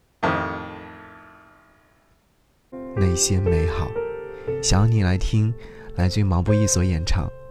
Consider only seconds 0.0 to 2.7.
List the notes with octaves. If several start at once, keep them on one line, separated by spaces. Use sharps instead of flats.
A1 F2 D#3